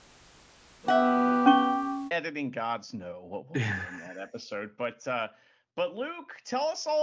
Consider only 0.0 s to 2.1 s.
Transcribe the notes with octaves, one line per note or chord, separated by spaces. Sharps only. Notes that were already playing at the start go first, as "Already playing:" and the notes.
B3 G4 E5 F#5
C#4 C#6